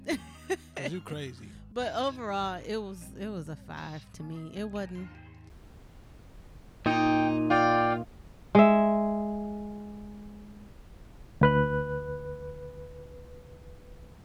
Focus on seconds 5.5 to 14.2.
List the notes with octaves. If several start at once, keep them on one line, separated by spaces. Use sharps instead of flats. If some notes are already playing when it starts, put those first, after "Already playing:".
A#2 D#4 G5
F4 D5 G5
G#3 E5
D2 B4 F#6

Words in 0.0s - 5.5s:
'Cause you crazy. But overall, it was it was a five to me. It wasn't.